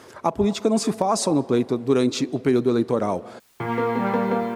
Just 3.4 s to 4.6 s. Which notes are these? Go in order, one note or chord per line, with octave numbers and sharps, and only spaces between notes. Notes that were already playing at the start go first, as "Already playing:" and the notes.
A#2 A#3
A#3
G3 A#3
A#3
A#3